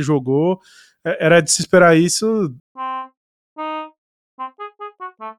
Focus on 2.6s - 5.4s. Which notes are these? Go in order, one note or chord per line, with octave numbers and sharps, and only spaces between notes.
C4
D#4
C4
G#4
G#4
F#4
A3